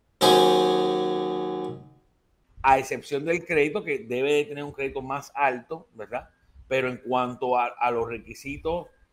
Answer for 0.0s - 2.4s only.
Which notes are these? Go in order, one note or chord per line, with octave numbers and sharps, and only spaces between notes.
D#2 F#3 C#4 G#4 C5 D6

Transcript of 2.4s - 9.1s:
a excepción del crédito que debe de tener un crédito más alto, ¿verdad? Pero en cuanto a, a los requisitos